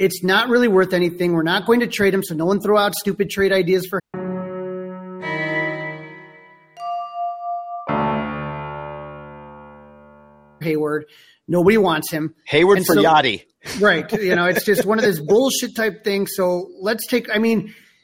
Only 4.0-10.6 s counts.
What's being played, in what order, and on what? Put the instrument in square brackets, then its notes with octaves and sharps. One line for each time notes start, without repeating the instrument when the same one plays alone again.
[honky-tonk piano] F#3
[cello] D#3 E4
[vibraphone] F5 D6
[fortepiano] D2 D5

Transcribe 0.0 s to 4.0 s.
It's not really worth anything. We're not going to trade him, so no one throw out stupid trade ideas for